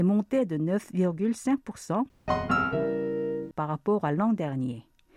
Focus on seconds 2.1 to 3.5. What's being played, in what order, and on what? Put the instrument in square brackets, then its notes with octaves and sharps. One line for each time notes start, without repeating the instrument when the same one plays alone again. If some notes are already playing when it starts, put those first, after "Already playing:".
[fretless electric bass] D#1 F2 [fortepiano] D#5 F#5 C6
[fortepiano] C2 E6 [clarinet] F6
[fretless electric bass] C#3 E3 G3 [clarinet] A#4 [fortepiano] E5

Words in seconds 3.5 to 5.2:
par rapport à l'an dernier.